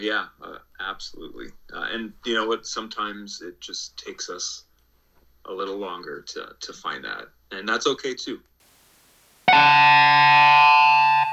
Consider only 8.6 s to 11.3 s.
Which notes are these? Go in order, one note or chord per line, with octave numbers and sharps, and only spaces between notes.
F#5 A5